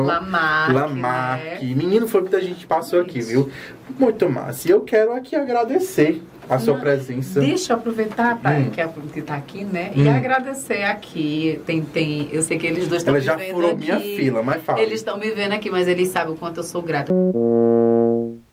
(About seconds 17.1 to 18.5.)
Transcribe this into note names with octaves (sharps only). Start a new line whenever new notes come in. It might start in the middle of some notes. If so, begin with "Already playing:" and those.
Already playing: F#3
A#2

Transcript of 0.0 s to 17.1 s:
Lamarck. Lamarck. Né? Menino, foi muita gente passou aqui, viu? Muito massa. E eu quero aqui agradecer a sua presença. Deixa eu aproveitar tá, hum. que, é, que tá aqui, né? Hum. E agradecer aqui. Tem, tem, eu sei que eles dois estão me vendo. Ela já furou minha fila, mas fala. Eles estão me vendo aqui, mas eles sabem o quanto eu sou grata.